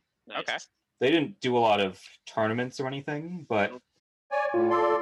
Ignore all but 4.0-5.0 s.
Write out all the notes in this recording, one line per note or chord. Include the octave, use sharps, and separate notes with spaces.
C#5 D5 G#5
A2 F4
A4 D5 C6